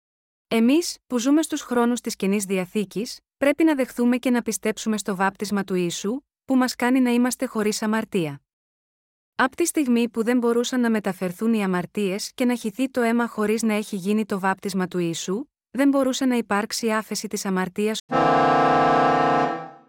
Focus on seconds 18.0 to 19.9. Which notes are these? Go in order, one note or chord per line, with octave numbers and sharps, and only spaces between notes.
D3 E3 A#3 C4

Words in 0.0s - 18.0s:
Εμείς, που ζούμε στους χρόνους της καινής διαθήκης, πρέπει να δεχθούμε και να πιστέψουμε στο βάπτισμα του Ιησού, που μας κάνει να είμαστε χωρίς αμαρτία. Από τη στιγμή που δεν μπορούσαν να μεταφερθούν οι αμαρτίες και να χυθεί το αίμα χωρίς να έχει γίνει το βάπτισμα του Ιησού, δεν μπορούσε να υπάρξει άφεση της αμαρτίας